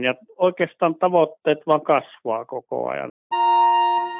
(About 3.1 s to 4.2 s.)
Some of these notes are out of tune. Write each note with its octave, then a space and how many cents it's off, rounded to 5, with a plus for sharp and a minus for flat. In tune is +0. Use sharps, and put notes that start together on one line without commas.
F4 +15 A#5 +0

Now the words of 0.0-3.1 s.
Ja oikeastaan tavoitteet vaan kasvaa koko ajan.